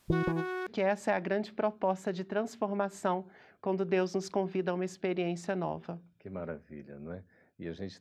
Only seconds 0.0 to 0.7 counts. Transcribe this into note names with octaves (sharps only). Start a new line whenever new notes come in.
E3 F#4
E3
F#4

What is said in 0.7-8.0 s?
que essa é a grande proposta de transformação quando Deus nos convida a uma experiência nova. Que maravilha, não é? E a gente